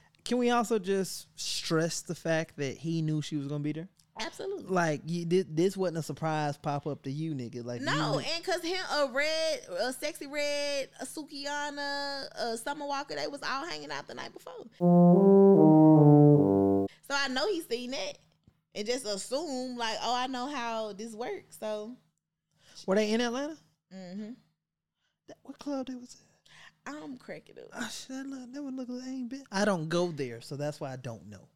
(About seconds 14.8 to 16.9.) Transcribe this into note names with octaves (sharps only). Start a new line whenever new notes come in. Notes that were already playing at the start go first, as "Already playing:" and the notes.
Already playing: F3
G3
D#3
D3
G2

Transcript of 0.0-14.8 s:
Can we also just stress the fact that he knew she was gonna be there? Absolutely. Like you did. This wasn't a surprise pop up to you, nigga. Like No, you, and cause him a red, a Sexyy Red, a Sukihana, a Summer Walker, they was all hanging out the night before.